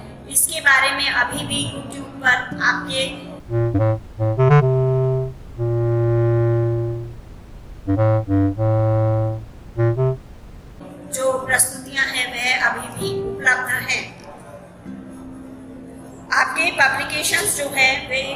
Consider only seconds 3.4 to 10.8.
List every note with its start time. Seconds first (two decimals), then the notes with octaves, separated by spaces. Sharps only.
3.48 A#2
3.74 G2
3.79 A2
4.18 A2
4.38 C3
4.50 D3
4.62 C3
5.57 A#2
7.88 G2
7.97 A2
8.27 G2
8.57 A2
9.77 A#2
9.96 C3